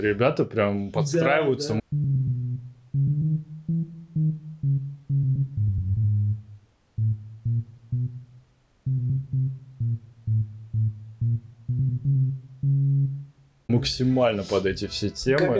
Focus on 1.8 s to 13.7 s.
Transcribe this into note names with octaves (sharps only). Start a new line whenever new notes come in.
D3
C#3
C3
B2
C#3
D3
D#3
E3
D#3
C#3
C#3
C3
C#3
G#2
G2
F#2
G2
A2
G#2
A2
A#2
B2
C3
B2
C3
C3
A#2
A2
A2
A#2
B2
C3
B2
C#3
C3
C#3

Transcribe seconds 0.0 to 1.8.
Ребята прям подстраиваются да.